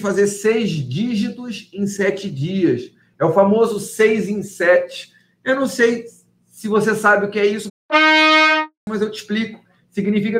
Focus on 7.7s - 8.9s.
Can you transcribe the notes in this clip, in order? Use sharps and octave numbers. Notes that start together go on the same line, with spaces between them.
D#4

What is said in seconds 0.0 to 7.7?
fazer seis dígitos em sete dias. É o famoso seis em sete. Eu não sei se você sabe o que é isso,